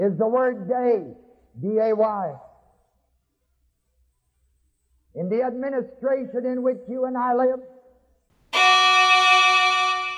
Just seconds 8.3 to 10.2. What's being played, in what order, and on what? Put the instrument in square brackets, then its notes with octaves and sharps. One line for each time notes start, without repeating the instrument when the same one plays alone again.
[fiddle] F#4 D6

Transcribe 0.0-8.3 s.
is the word day, D-A-Y. In the administration in which you and I live,